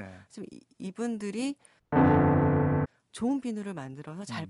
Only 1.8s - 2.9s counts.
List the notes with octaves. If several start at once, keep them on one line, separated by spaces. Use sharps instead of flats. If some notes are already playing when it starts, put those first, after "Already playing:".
G1 F2 D3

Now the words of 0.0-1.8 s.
네. 지금 이분들이